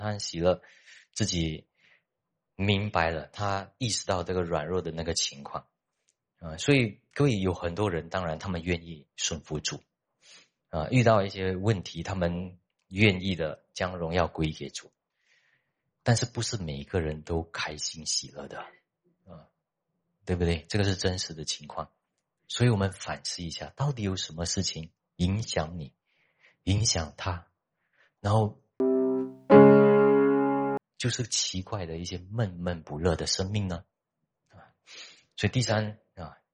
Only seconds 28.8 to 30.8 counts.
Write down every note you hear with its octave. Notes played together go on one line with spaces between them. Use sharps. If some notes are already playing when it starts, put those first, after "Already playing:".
Already playing: C3 G3
C#3 G#3 C#4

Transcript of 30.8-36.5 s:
就是奇怪的一些闷闷不乐的生命呢？啊，所以第三啊，